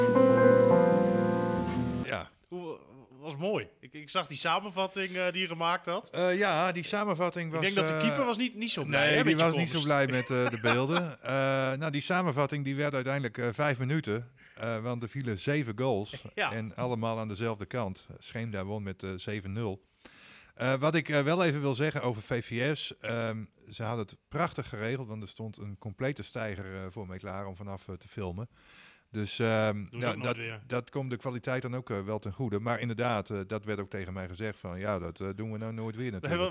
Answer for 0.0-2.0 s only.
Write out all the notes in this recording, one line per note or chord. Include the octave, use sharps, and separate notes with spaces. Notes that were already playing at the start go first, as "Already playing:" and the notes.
Already playing: A#2 B3 B4
G3
C4 C5
A#2
C5
B3 B4
G3
A#2 F3 F4
G3
A#2
G3
E2
B2